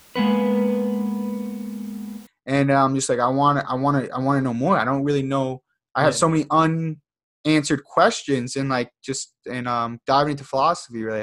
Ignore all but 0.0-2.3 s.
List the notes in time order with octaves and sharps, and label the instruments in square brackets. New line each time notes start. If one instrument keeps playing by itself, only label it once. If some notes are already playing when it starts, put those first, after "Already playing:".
[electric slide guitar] G#3 A#3 B3 B4